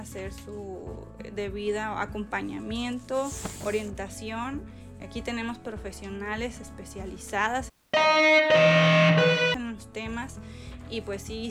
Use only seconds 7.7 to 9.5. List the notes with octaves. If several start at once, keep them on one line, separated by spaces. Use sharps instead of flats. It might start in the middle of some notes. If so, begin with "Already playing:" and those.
D#5 A#5
E3 D#5
B4